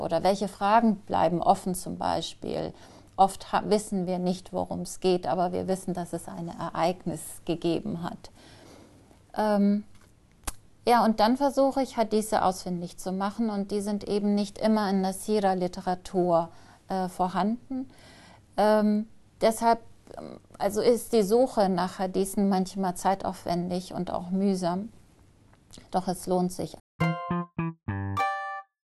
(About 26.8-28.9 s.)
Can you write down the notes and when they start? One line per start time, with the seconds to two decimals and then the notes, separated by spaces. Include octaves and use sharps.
27.00 E3 C5 F5 C6
27.31 F3
27.59 E3
27.88 G2
28.17 D5 G5 D6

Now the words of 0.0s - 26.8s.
Oder welche Fragen bleiben offen zum Beispiel. Oft wissen wir nicht, worum es geht, aber wir wissen, dass es ein Ereignis gegeben hat. Ähm, ja, und dann versuche ich Hadithe ausfindig zu machen und die sind eben nicht immer in der Sira-Literatur äh, vorhanden. Ähm, deshalb also ist die Suche nach Hadithen manchmal zeitaufwendig und auch mühsam. Doch es lohnt sich.